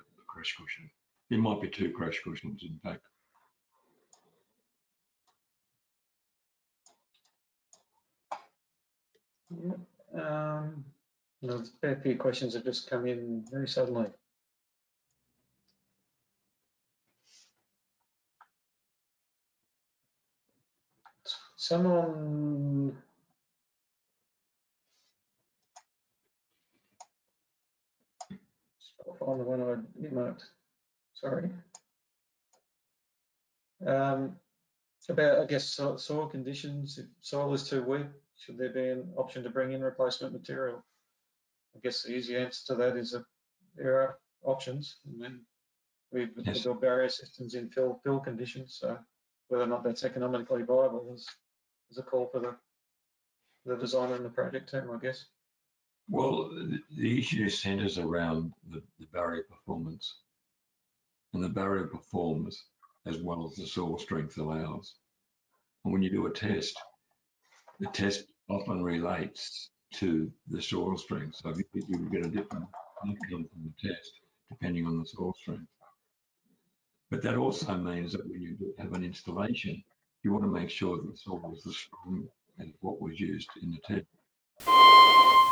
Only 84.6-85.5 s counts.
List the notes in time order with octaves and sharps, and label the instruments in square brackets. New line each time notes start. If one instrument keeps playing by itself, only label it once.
[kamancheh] C6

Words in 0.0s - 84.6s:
the crash cushion. There might be two crash cushions, in fact. Yeah. Um, there's a few questions have just come in very suddenly. Someone I'll the one I earmarked. Sorry. Um, about, I guess, so- soil conditions, if soil is too weak, should there be an option to bring in replacement material? I guess the easy answer to that is that there are options. I mean, we've Yes. built barrier systems in fill, fill conditions, so whether or not that's economically viable is, is a call for the, the designer and the project team, I guess. Well, the- the issue centres around the, the barrier performance. And the barrier performs as well as the soil strength allows. And when you do a test, the test often relates to the soil strength. So you, you get a different outcome from the test depending on the soil strength. But that also means that when you have an installation, you want to make sure that the soil is as strong as what was used in the test.